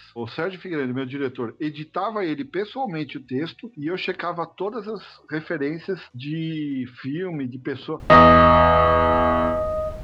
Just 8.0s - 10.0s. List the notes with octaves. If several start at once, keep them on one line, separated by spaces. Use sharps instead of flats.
E2 D#5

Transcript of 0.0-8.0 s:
O Sérgio Figueiredo, meu diretor, editava ele pessoalmente o texto e eu checava todas as referências de filme, de pessoa.